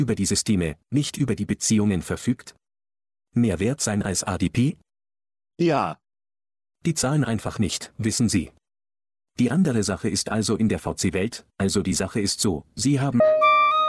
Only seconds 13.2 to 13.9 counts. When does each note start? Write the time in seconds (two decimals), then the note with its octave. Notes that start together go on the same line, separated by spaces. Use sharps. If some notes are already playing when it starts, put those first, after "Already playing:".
Already playing: D#5
13.41 D6
13.71 D#6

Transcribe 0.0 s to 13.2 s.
über die Systeme, nicht über die Beziehungen verfügt? Mehr wert sein als ADP? Ja, Die zahlen einfach nicht, wissen Sie. Die andere Sache ist also in der VC-Welt, also die Sache ist so, Sie haben